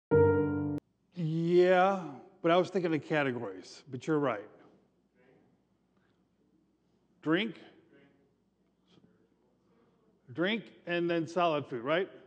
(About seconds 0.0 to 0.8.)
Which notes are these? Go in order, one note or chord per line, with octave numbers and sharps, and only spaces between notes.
G2 D3 A#4